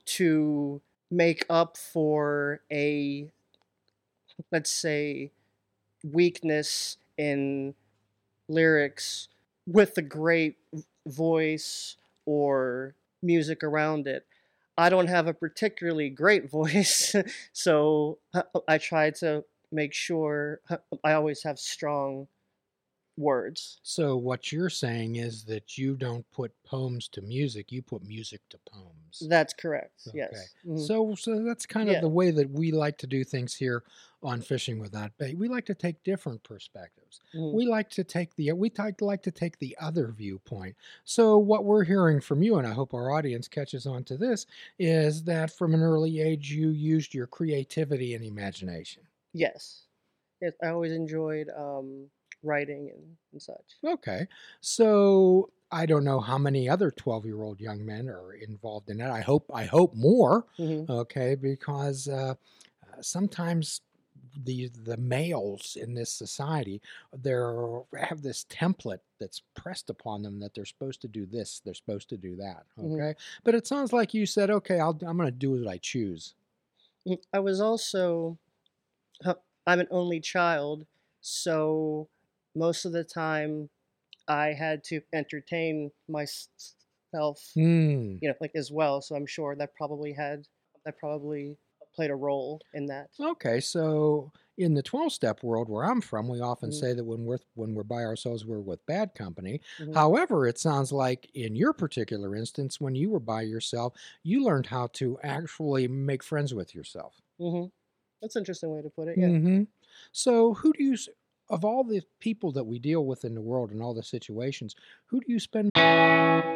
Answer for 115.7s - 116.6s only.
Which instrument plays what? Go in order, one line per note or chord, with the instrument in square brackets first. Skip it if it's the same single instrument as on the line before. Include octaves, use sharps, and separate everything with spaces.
[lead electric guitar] E3 C#4